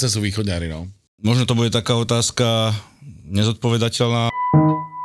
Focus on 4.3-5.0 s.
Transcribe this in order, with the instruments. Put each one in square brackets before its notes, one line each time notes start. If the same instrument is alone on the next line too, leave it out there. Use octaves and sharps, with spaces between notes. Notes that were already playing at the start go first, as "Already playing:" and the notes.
Already playing: [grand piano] B5
D#3